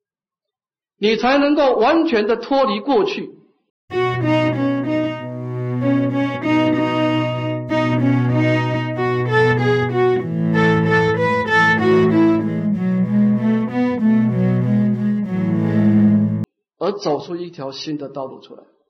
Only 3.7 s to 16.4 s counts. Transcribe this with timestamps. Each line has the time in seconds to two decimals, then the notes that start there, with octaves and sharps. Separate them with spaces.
3.92 B2 F#4
4.24 D#4
4.56 C#4
4.87 D#4
5.19 B2
5.81 C#4
6.13 C#4
6.44 B2 D#4
6.76 D#4
7.70 B2 D#4
8.02 C#4
8.33 D#4
8.97 B2 F#4
9.29 A4
9.60 G#4
9.92 F#4
10.23 A2 E3
10.55 A4
10.87 A4
11.18 B4
11.49 A2 E3 A4
11.81 F#4
12.13 E4
12.44 G#3
12.75 B2 F#3
13.07 G#3
13.39 A3
13.71 B3
14.01 B2 A3
14.33 F#3
14.64 G#3
14.96 G#3
15.27 A2 E3 F#3
15.59 G#3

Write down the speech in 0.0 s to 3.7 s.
你才能够完全的脱离过去，